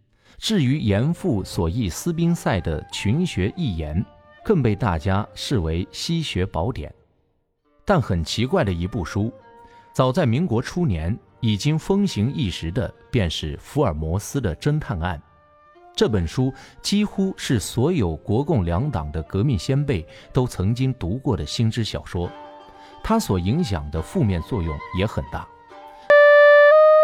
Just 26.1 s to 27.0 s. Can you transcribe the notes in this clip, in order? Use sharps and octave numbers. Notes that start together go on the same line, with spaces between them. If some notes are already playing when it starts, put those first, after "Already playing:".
Already playing: D5
D#5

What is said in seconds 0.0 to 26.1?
至于严复所译斯宾塞的《群学一言》，更被大家视为西学宝典。但很奇怪的一部书，早在民国初年已经风行一时的，便是福尔摩斯的侦探案。这本书几乎是所有国共两党的革命先辈都曾经读过的新知小说，它所影响的负面作用也很大。